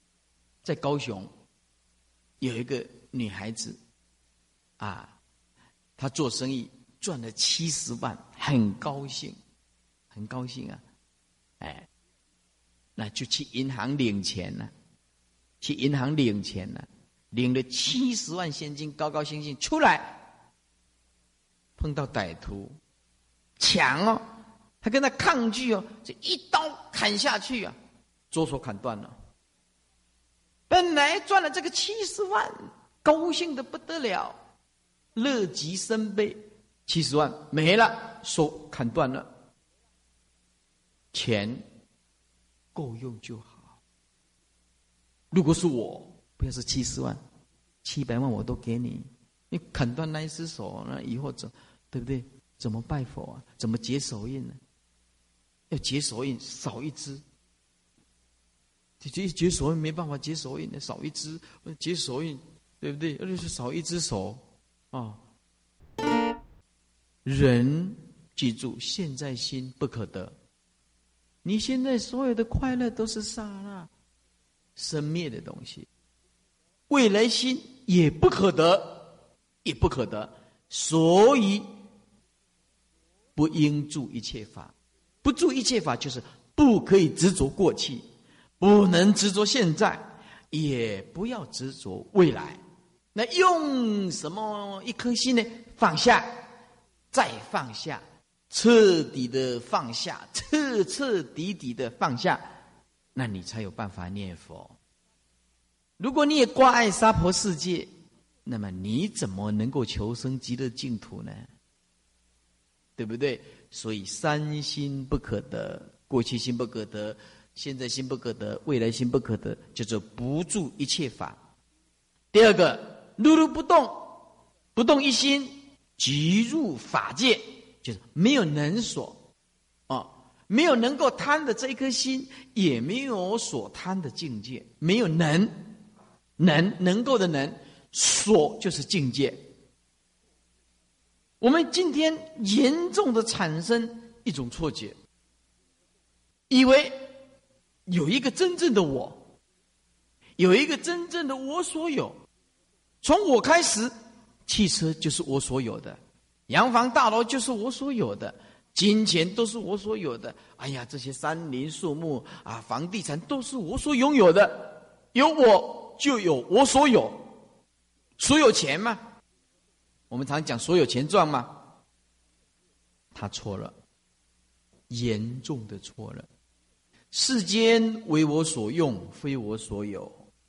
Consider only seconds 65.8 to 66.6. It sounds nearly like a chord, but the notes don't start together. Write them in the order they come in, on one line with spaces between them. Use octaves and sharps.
A4 D4 A#4 A#3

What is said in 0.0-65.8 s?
在高雄有一个女孩子，啊，她做生意赚了七十万，很高兴，很高兴啊，哎。那就去银行领钱了，去银行领钱了，领了七十万现金，高高兴兴出来，碰到歹徒，抢哦，他跟他抗拒哦，这一刀砍下去啊，左手砍断了。本来赚了这个七十万，高兴的不得了，乐极生悲，七十万没了，手砍断了，钱。够用就好。如果是我，不要是七十万、七百万，我都给你。你砍断那一只手，那以后怎对不对？怎么拜佛啊？怎么结手印呢？要结手印，少一只。结结手印没办法结手印的，少一只结手印，对不对？而且是少一只手啊。